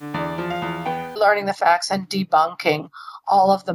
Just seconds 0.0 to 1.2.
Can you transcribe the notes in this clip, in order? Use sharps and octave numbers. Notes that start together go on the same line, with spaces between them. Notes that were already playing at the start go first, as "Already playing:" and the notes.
Already playing: D3
E2 D5
F3
F5
E2
B3 G5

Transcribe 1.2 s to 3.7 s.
learning the facts and debunking all of the